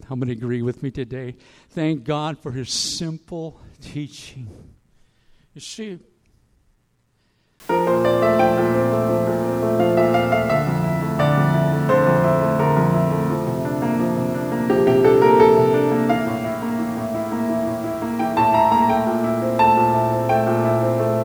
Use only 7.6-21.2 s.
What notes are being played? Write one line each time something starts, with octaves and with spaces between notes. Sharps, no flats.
F3 A#4
A#2 C5
C4 D5
A3 E5
F3 G5
A#2
C4
A3
F3
A#2
C4
A3
F3 F5
A#2 E5
C4 F5
A3 F5
D3 E5
F2
E4
A3
D3 D5
F2
E4
A3
D3 C5
F2
E4
A3
D3 A#4
F2
E4
A3
F3
C3
D4
A#3
F3
C3
D4
A#3
F3 G4
C3 G4
D4 A4
A#3 A#4
F3 A4
C3
D4
A#3
E3 F5
A2
E4
A#3
E3
A2
E4
A#3
E3
A2
E4
A#3
E3 G5
A2 A5
E4 A#5
A#3 A#5
A3 G5
A#2
E4
C4
A3 A5
A#2
E4
C4
A3 G5
A#2
E4
C4
A3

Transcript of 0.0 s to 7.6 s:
How many agree with me today? Thank God for his simple teaching. You see,